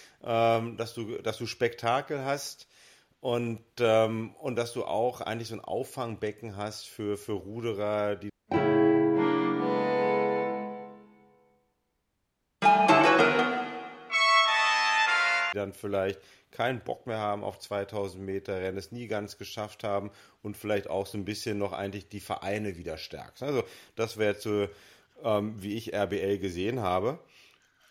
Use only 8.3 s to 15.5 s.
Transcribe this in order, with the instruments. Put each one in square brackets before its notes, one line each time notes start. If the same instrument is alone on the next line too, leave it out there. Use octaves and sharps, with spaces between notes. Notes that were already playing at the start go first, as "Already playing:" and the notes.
[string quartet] A2 [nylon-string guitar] C#3 E4 G5
[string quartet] F#3 A#3 D4
G#3 B3 A4
[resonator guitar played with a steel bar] G3 A3 G#5
G2 D3 E4 G4 C#5 A5
F#4 B4 C#5
B3 A#4
B3
[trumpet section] E5 C#6
B3 E4 G#4 D#5 A5
A3 C#4 F4 A#4 B4 F5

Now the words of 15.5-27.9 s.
dann vielleicht keinen Bock mehr haben auf 2000 Meter Rennen, es nie ganz geschafft haben und vielleicht auch so ein bisschen noch eigentlich die Vereine wieder stärkst. Also das wäre jetzt so, ähm, wie ich RBL gesehen habe.